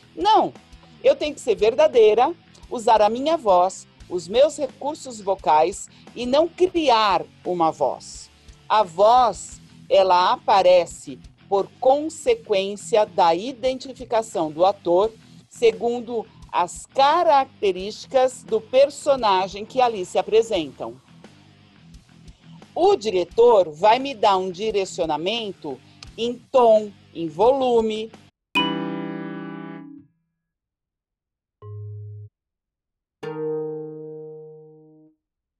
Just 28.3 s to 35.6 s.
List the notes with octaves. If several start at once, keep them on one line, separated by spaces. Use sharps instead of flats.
E3 G3 C#4 D#4 B5 D#7
G#2
D#3 A4 A#4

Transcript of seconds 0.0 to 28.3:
Não, eu tenho que ser verdadeira, usar a minha voz, os meus recursos vocais e não criar uma voz. A voz, ela aparece por consequência da identificação do ator segundo as características do personagem que ali se apresentam. O diretor vai me dar um direcionamento em tom, em volume